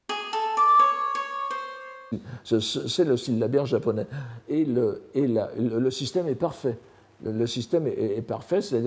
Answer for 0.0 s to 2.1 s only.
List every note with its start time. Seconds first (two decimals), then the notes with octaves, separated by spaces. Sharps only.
0.09 G#4
0.33 A4
0.57 D5
0.79 C#5
1.15 C#5
1.50 C5